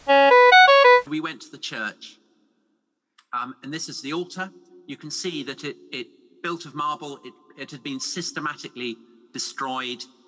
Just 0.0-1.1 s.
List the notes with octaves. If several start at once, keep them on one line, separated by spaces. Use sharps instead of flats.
C#4
B4
F#5
C#5
B4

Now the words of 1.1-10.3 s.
we went to the church um, and this is the altar. You can see that it, it built of marble, it, it had been systematically destroyed.